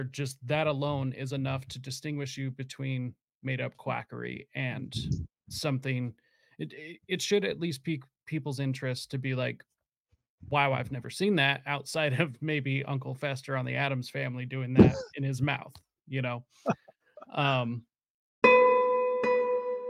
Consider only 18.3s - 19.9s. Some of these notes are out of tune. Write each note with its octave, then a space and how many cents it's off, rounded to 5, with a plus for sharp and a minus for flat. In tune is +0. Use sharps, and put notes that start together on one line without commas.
B4 +25
B4 +5